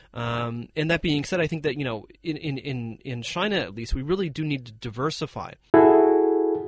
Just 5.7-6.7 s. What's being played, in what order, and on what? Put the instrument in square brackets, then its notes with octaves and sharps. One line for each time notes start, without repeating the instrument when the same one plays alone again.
[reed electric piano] E4 F#4 G#4 A4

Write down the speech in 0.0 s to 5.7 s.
Um, and that being said, I think that you know, in, in in in China at least, we really do need to diversify